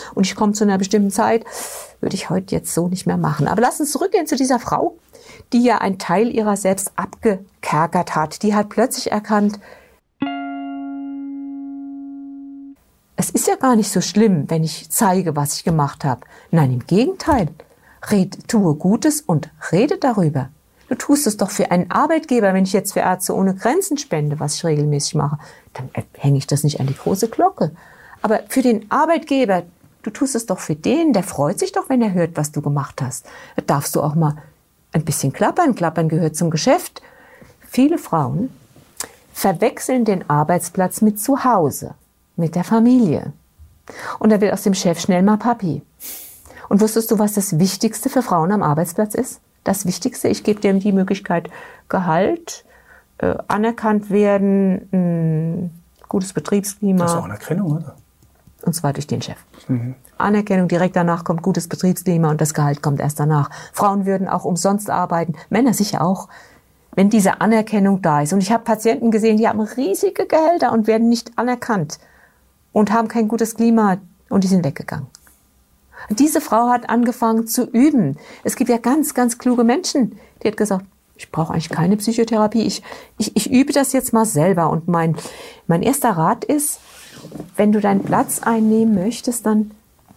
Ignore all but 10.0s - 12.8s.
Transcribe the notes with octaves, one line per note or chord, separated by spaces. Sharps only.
C#4 F5